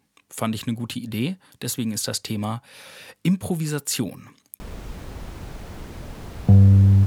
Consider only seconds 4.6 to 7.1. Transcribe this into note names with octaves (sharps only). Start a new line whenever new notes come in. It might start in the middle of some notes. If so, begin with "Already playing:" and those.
G2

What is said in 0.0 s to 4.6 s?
fand ich eine gute Idee. Deswegen ist das Thema Improvisation.